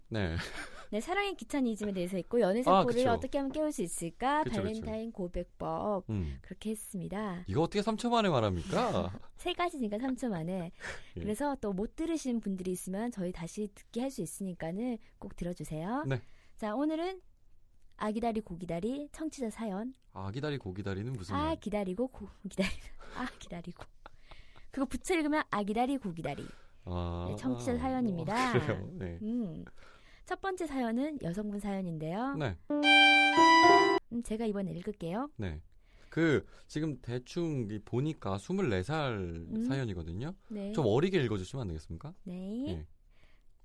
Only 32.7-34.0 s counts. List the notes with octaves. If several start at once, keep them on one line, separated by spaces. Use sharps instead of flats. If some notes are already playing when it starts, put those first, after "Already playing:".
Already playing: D4
G5
E4 B5
F4
G4
F4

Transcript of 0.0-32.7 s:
네. 네, 사랑의 귀차니즘에 대해서 했고, 연애 아, 세포를 그쵸. 어떻게 하면 깨울 수 있을까? 그쵸, 발렌타인 고백법. 음. 그렇게 했습니다. 이거 어떻게 3초 만에 말합니까? 세 가지니까 3초 만에. 예. 그래서 또 못 들으신 분들이 있으면 저희 다시 듣게 할수 있으니까는 꼭 들어주세요. 네. 자, 오늘은 아기다리 고기다리 청취자 사연. 아, 기다리 고 기다리는 무슨 아 말? 기다리고 고 기다리 아 기다리고 그거 붙여 읽으면 아기다리 고기다리 아, 네, 청취자 아, 사연입니다. 그래요. 네. 음. 첫 번째 사연은 여성분 사연인데요 네.